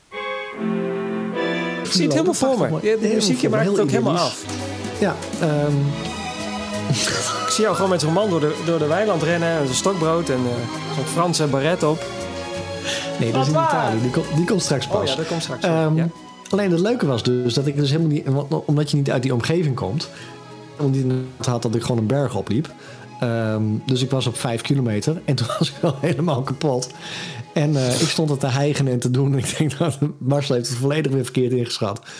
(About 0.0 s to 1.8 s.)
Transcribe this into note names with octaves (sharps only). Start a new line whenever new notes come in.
G#4 C5 C#6
A2 C3 F3 A3
F2 F3 B3 E4 D5 A6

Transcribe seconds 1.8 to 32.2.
ik zie het helemaal voor me. Ja, de muziekje maakt het ook helemaal af. Ja, ehm, Ik zie jou gewoon met zo'n man door de, door de weiland rennen. En zo'n stokbrood en eh, zo'n Franse baret op. nee, dat is in! Italië. Die, komt- die komt straks pas. Oh ja, dat komt straks. Ja. Alleen het leuke was dus dat ik dus helemaal niet... Omdat je niet uit die omgeving komt. Omdat je het had dat ik gewoon een berg opliep. Ehm, dus ik was op vijf kilometer. En toen was ik wel helemaal kapot. En eh, ik stond het te hijgen en te doen. En ik denk, dat Marcel heeft het volledig weer verkeerd ingeschat.